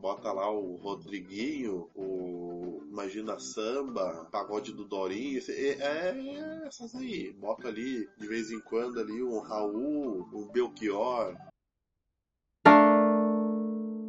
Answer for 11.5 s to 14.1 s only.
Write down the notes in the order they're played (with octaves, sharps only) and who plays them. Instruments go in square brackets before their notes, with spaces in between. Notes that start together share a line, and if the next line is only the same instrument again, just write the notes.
[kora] A3 D4 A#4 F5